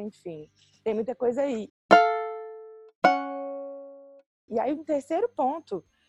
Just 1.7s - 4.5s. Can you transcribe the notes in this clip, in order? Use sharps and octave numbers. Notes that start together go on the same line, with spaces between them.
A4 F5
C#4 F#5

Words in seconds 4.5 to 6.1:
E aí, um terceiro ponto